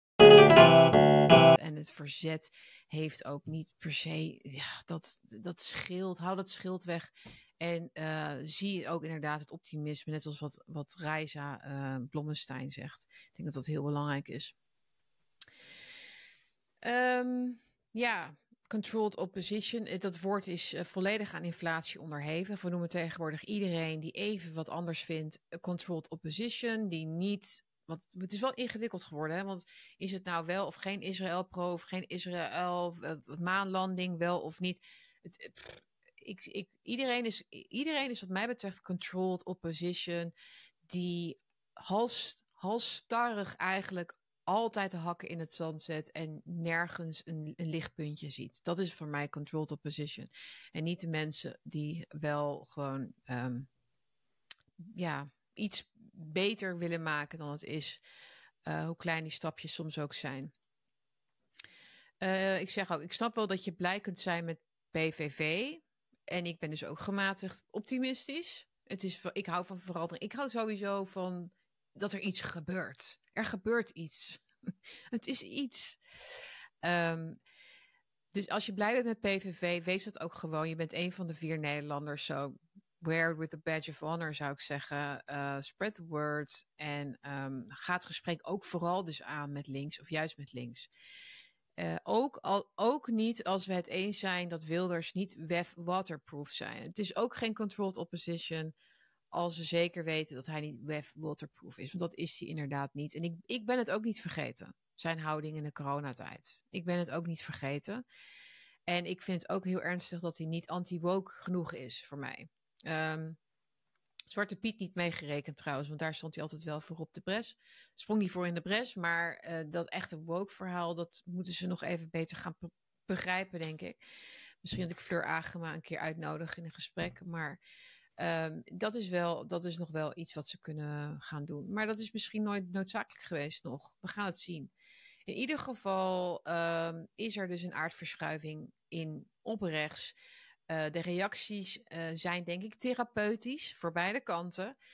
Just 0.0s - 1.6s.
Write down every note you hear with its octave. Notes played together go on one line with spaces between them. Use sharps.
D2 G#4
G#4
G4
E4
C3 E3 F4
D2
C3 E3